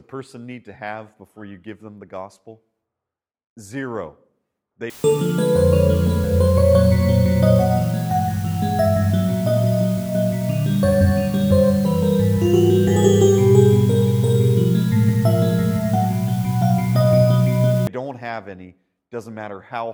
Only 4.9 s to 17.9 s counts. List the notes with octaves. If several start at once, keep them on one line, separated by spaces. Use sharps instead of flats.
D3 A4
F3
G#3 B4
F2 C5
D3 C#5
F3
G#3 B4
F2
F#3 C5
A#2 C#5
F#3 C#5
A#2
F#3
A#2
F#3 D#5
A#2 F#5
E3
G#3
G2 F#5
G2
E3
G#3
G2 E5
G2
F#3
A#2
F#3 D#5
A#2
F#3
A#2
F#3
A#2
D3
G3
F#2 C#5
F#2
D3
G3
F#2 C5
F#2
E3 B4
G3 A#4
G#2
G#2 F4
E3 F#4
G3
G#2 G4
G#4
G#2 G4
G3 G4
B2
G3 G#4
B2
G3 A#4
B2
G3 A#4
B2
F3
G#3
A2
A2
F3 E5
G#3
A2
A2
F#3 F#5
B2
F#3
B2
F#3 F5
B2
F#3 D#5
B2
F#3
B2
F#3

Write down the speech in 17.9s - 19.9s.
don't have any, doesn't matter how